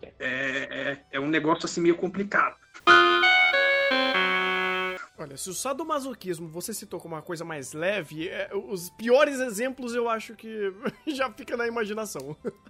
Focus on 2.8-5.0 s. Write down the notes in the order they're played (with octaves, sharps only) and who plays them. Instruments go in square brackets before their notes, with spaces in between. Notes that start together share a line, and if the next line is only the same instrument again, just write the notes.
[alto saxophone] F4 [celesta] D#6 F6 F#6
[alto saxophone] F#5
C#5
C4
F#3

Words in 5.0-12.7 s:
Olha, se o sadomasoquismo você citou como uma coisa mais leve, é, os piores exemplos eu acho que já fica na imaginação.